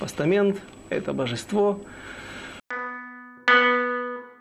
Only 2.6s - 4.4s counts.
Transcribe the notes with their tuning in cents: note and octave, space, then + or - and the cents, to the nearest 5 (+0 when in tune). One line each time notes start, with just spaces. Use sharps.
B3 +0
B3 -10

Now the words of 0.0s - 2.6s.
постамент это божество.